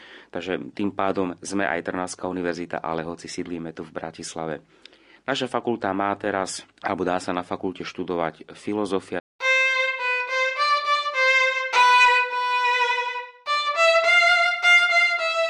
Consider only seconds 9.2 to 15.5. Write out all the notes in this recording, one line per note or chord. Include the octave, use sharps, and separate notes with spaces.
C5
B4
C5
D5
D5
C5
B4
B4
D5
E5
F5
F5
F5
E5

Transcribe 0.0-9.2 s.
Takže tým pádom sme aj Trnavská univerzita, ale hoci sídlíme tu v Bratislave. Naša fakulta má teraz, alebo dá sa na fakulte študovať filozofia,